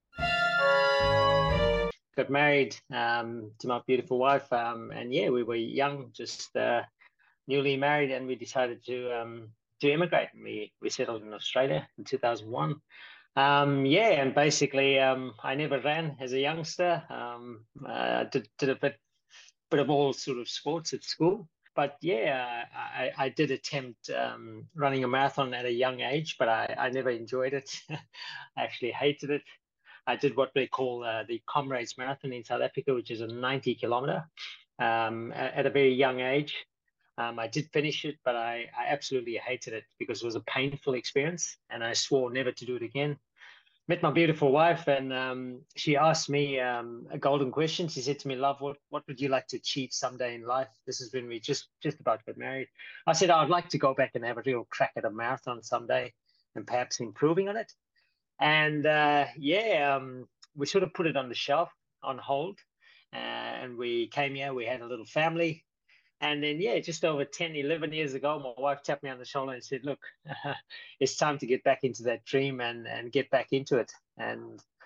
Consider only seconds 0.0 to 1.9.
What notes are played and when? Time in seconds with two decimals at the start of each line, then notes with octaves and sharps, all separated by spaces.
0.19 D3 F3 E5 F5 F6 A6
0.59 G#4 C#5 B5
1.00 G#1 D#3
1.49 F#1 F#2 F3 A#4 D5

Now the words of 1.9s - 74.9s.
got married um, to my beautiful wife, um, and yeah, we were young, just uh, newly married, and we decided to um, to immigrate. And we we settled in Australia in 2001. Um, yeah, and basically, um, I never ran as a youngster. Um, uh, did did a bit bit of all sort of sports at school. But yeah, I, I did attempt um, running a marathon at a young age, but I, I never enjoyed it. I actually hated it. I did what they call uh, the Comrades Marathon in South Africa, which is a 90 kilometer um, a- at a very young age. Um, I did finish it, but I, I absolutely hated it because it was a painful experience and I swore never to do it again. Met my beautiful wife, and um, she asked me um, a golden question. She said to me, "Love, what what would you like to achieve someday in life?" This is when we just just about get married. I said, "I'd like to go back and have a real crack at a marathon someday, and perhaps improving on it." And uh, yeah, um, we sort of put it on the shelf, on hold, uh, and we came here. We had a little family, and then yeah, just over 10, 11 years ago, my wife tapped me on the shoulder and said, "Look, it's time to get back into that dream and and get back into it." And